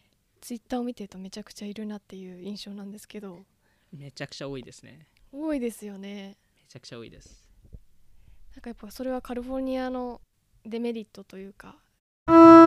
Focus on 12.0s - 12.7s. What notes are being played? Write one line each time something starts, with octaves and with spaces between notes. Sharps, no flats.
E4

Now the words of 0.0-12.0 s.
ツイッターを見てるとめちゃくちゃいるなっていう印象なんですけど。めちゃくちゃ多いですね。多いですよね。めちゃくちゃ多いです。なんかやっぱそれはカリフォルニアのデメリットというか、